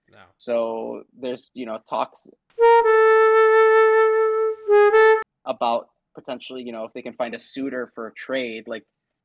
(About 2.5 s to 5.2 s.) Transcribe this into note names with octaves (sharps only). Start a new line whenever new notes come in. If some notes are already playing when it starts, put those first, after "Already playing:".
A#4
A4
G#4
A4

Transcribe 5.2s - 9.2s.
about potentially you know if they can find a suitor for a trade, like